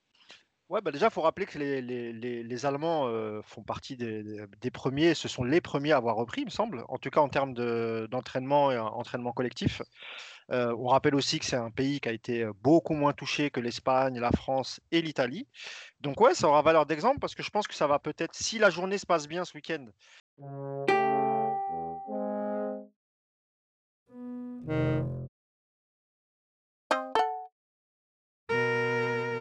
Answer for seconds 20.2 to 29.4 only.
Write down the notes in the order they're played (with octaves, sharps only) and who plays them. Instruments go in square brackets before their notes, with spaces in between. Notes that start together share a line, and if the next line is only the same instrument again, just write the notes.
[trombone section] C#3
[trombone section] C#3 A3 [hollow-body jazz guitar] G4
[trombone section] E2
G#3 C4
[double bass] B3
[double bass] F1 [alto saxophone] D#3
[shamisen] C4 C5 D#5
A4 F#5
[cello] B2 A#4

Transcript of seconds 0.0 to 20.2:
Ouais, bah déjà, il faut rappeler que les, Allemands euh, font partie des, premiers, ce sont les premiers à avoir repris, il me semble, en tout cas en termes d'entraînement et entraînement collectif. Euh, on rappelle aussi que c'est un pays qui a été beaucoup moins touché que l'Espagne, la France et l'Italie. Donc ouais, ça aura valeur d'exemple parce que je pense que ça va peut-être, si la journée se passe bien ce week-end,